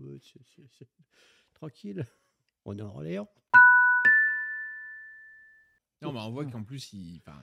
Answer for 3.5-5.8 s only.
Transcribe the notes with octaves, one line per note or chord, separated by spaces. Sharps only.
B5 F#6
A6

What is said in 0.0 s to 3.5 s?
c'est- c'est- tranquille, en Orléans.